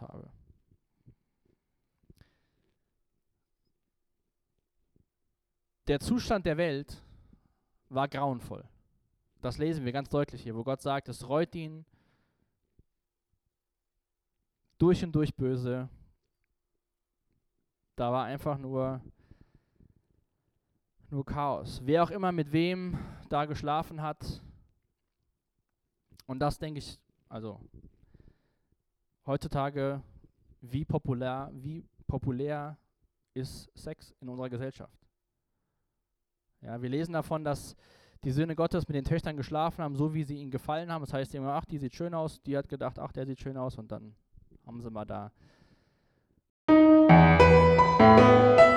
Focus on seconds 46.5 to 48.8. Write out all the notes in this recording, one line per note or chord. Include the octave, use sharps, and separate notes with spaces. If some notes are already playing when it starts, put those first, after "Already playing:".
D#4
E2
B4
B5
A2
B3
E5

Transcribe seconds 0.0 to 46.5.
habe. der Zustand der Welt war grauenvoll. Das lesen wir ganz deutlich hier, wo Gott sagt, es reut ihn durch und durch böse. Da war einfach nur, nur Chaos. Wer auch immer mit wem da geschlafen hat. Und das denke ich, also heutzutage, wie populär, wie populär ist Sex in unserer Gesellschaft? Ja, wir lesen davon, dass die Söhne Gottes mit den Töchtern geschlafen haben, so wie sie ihnen gefallen haben. Das heißt immer, ach, die sieht schön aus, die hat gedacht, ach, der sieht schön aus und dann haben sie mal da